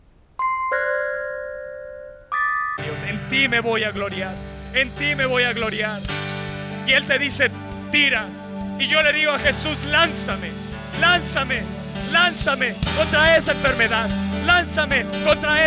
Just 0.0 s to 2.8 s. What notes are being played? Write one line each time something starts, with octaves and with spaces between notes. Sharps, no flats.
C6 C7
C5 D5 F6 F#6 G#6 A#6
D6 D#6 A6 B6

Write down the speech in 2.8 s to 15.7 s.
Dios. En ti me voy a gloriar. En ti me voy a gloriar. Y Él te dice, tira. Y yo le digo a Jesús, lánzame, lánzame, lánzame contra esa enfermedad. Lánzame contra